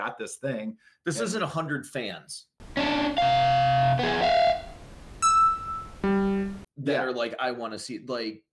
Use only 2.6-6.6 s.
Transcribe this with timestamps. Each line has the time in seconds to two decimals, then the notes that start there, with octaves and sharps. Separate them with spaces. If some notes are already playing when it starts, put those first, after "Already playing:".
2.77 C#4 D4
3.18 C3 F5
3.99 B3 G#4
4.22 E5 F5
5.22 E6
6.04 G3